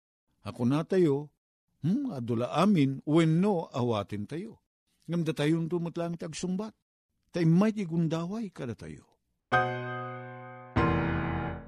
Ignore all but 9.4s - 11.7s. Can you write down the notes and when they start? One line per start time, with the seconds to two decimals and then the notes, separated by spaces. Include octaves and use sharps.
9.52 B2 C5 F#5 D#6 G6
10.76 F1 E2 E3 A#4 C6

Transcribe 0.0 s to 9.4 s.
ako na tayo, hmm, adula amin, wano awatin tayo. Ngamda tayong tumutlang tagsumbat. Tay may tigundaway kada tayo.